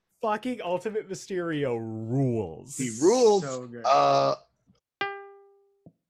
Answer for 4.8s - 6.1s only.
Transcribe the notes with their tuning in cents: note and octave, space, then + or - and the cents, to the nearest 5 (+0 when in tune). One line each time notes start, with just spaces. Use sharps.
G4 +25